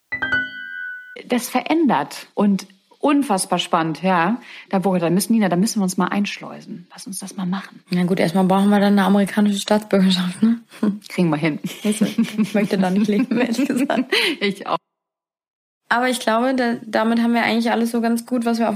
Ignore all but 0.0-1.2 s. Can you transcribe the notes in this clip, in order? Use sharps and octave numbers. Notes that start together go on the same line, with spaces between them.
B6
G6
F#6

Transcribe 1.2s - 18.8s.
das verändert. Und unfassbar spannend, ja. Da, Burger, da müssen, Nina, da müssen wir uns mal einschleusen. Lass uns das mal machen. Na gut, erstmal brauchen wir dann eine amerikanische Staatsbürgerschaft, ne? Kriegen wir hin. Ich möchte da nicht leben, ehrlich gesagt. ich auch. Aber ich glaube, da, damit haben wir eigentlich alles so ganz gut, was wir auf